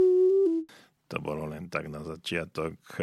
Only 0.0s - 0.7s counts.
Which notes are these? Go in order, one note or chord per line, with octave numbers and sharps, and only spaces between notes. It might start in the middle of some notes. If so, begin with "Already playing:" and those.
Already playing: F#4
G4
E4